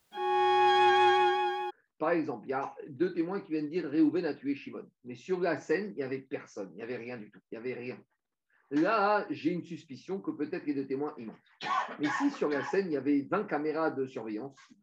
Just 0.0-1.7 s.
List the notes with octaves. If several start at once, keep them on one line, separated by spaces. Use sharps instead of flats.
F#4 G#5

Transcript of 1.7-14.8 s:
Par exemple, il y a deux témoins qui viennent dire Réhouven a tué Shimon. Mais sur la scène, il n'y avait personne, il n'y avait rien du tout, il n'y avait rien. Là, j'ai une suspicion que peut-être les deux témoins y mentent. Mais si sur la scène, il y avait 20 caméras de surveillance